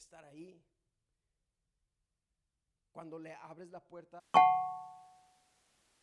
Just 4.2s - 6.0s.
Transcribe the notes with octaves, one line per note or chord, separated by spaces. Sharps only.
F#5 A5 C#6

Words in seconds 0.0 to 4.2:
estar ahí. Cuando le abres la puerta